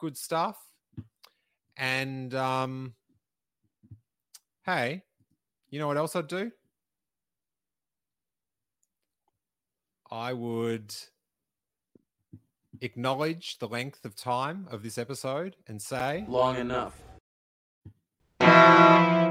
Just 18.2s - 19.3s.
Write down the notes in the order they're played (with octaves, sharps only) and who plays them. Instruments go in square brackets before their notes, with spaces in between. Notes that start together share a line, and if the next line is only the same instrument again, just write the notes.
[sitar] B2 [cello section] E3 F3 E4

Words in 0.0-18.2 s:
good stuff. And um, hey, you know what else I'd do? I would acknowledge the length of time of this episode and say, Long enough.